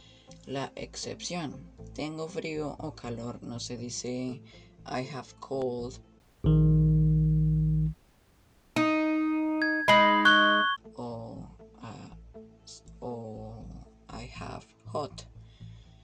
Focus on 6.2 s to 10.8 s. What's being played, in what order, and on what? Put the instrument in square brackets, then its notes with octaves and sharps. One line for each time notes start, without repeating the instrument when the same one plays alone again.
[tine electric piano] A#1 D#3
[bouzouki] D#4
[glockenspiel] G#6
[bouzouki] G#3 D#4 [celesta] B5 C7 F#7
[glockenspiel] C#6 G#6 G7 [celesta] F#6